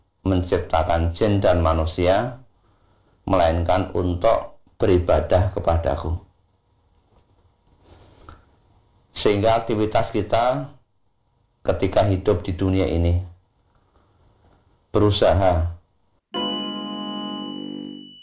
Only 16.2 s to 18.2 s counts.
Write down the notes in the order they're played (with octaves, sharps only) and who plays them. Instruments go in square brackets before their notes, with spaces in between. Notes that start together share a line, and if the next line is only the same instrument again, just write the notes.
[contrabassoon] G1 [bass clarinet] G#3 [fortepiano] F4 B4 [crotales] F#7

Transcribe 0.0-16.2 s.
menciptakan jin dan manusia melainkan untuk beribadah kepadaku. Sehingga aktivitas kita ketika hidup di dunia ini berusaha